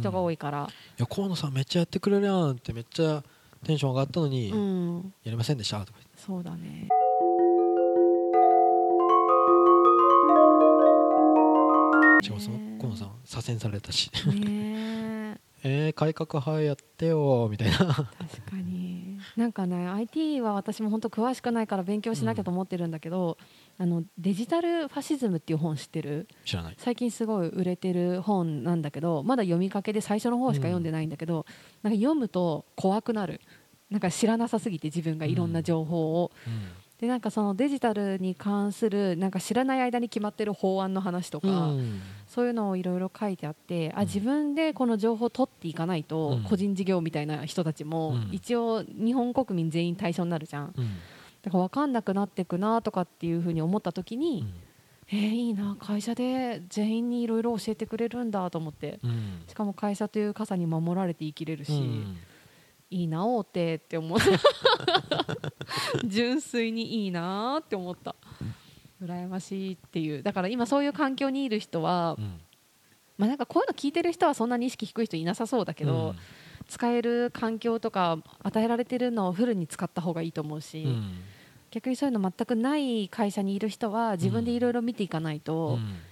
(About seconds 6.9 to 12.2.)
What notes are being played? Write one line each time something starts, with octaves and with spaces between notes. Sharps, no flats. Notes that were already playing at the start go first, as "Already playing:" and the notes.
Already playing: A4 F#5
C5
F4
F4
A4
C5
F4
F4
A4 F#5
F5
C5 F#5
F4
F4
C6
A4 C#6
C5 D#6
F4 D#6
F4 C#6
A#4 D#6
C#5 C6
C#6
D#4
F5
D#5
D#4
A#4 D#5
C#5 D#5
F5
D#4
F#5
D#4
A#4 A#5
C#5 C6
D#6
D#4 C#6
D#4 F6
A#6